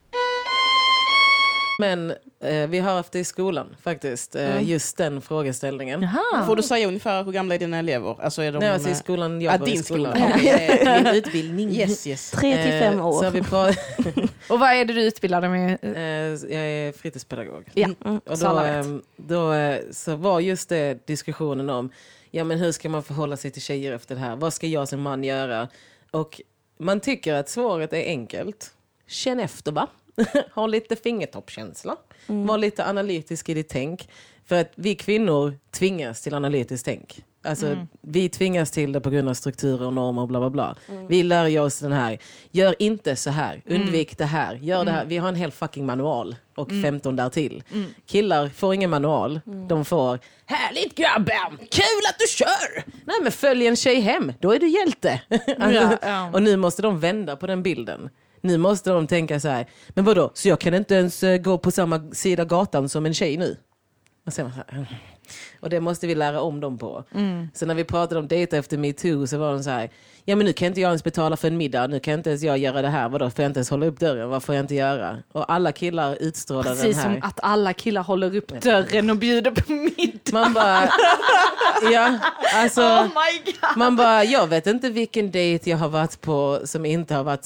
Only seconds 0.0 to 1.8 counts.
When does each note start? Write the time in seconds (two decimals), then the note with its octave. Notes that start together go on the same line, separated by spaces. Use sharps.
0.14 B4
0.49 C6
1.10 C#6